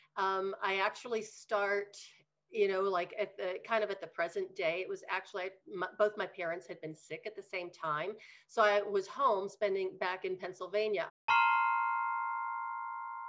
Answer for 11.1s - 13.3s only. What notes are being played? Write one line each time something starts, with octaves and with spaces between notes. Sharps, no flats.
A5 A#5 C6 C#6 F6 C7